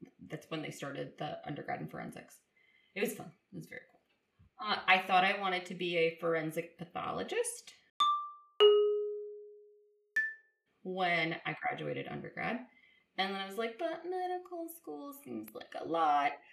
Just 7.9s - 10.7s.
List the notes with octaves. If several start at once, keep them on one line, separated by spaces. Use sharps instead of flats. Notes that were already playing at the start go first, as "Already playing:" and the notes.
D6
G#4
A6